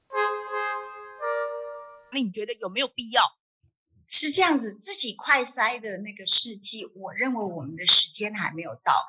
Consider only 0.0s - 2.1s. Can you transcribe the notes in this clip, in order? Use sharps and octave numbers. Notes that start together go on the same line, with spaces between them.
G#4 C5
G#4 C5
A#4 D5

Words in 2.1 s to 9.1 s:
那你觉得有没有必要？是这样子，自己快筛的那个试剂，我认为我们的时间还没有到。